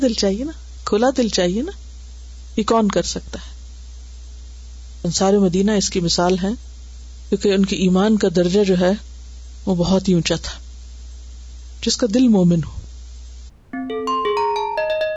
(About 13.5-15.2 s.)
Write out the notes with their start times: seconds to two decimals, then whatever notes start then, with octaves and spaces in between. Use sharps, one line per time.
13.73 C4
13.90 A4
14.07 C6
14.25 G#4
14.37 A#5
14.56 A5
14.77 D#5
14.90 D#5
15.01 D#5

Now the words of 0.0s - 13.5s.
دل چاہیے نا، کھلا دل چاہیے نا، یہ کون کر سکتا ہے؟ انصار مدینہ اس کی مثال ہے، کیونکہ ان کی ایمان کا درجہ جو ہے، وہ بہت ہی اونچا تھا، جس کا دل مومن ہو۔